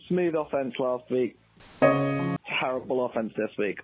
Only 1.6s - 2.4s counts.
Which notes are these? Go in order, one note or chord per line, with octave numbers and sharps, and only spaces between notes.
C#3 C#5 D#5
F3